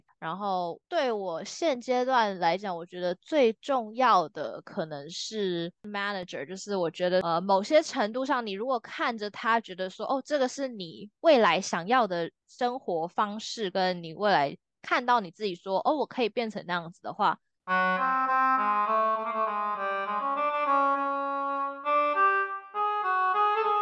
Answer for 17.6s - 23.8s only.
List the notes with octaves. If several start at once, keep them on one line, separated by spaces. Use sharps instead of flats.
F#3
C4
C4
G#3
A3
A3
A#3
A3
G#3
G3
G#3
C#4
D4
D4
C#4
C#4
D4
G4
G#4
F#4
G#4
A4
G#4